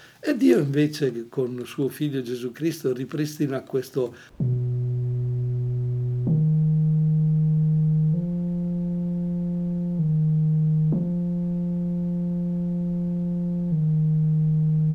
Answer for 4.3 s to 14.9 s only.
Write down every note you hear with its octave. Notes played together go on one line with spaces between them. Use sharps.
B2
D#3
F3
D#3
F3
D#3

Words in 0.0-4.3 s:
E Dio invece con suo figlio Gesù Cristo ripristina questo